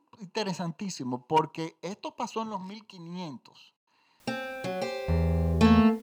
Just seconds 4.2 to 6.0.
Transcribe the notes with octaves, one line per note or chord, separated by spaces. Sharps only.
C4
F#3
G4 C5
E2
A3 A#3